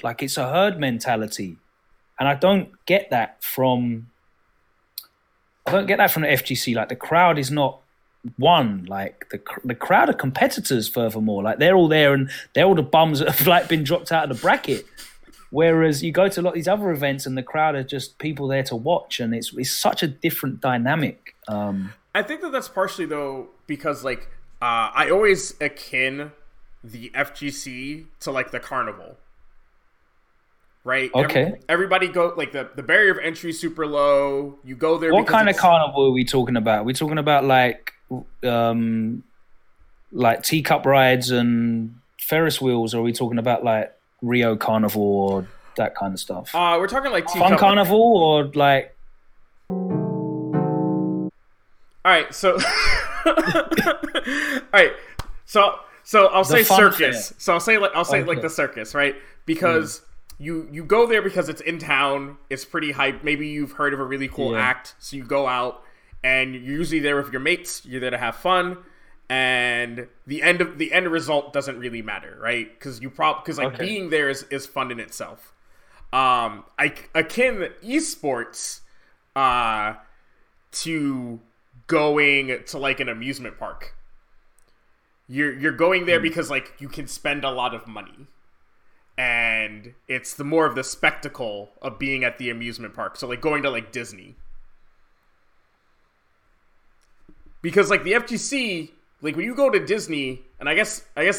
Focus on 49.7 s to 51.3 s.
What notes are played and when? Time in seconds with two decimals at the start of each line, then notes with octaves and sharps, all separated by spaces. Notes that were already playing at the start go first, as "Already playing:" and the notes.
Already playing: F#3 C4 G4 A#4
49.90 C3 D#3 A3
50.53 D#3 F#3 C4 F#4 A4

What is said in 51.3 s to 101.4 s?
All right, so. all right, so so I'll the say circus. Fair. So I'll say like I'll say okay. like the circus, right? Because. Mm you you go there because it's in town. It's pretty hype. Maybe you've heard of a really cool yeah. act, so you go out and you're usually there with your mates. You're there to have fun, and the end of the end result doesn't really matter, right? Because you prob because like okay. being there is is fun in itself. um, I akin esports uh, to going to like an amusement park. You're you're going there because like you can spend a lot of money. And it's the more of the spectacle of being at the amusement park. So like going to like Disney. Because like the FGC, like when you go to Disney, and I guess I guess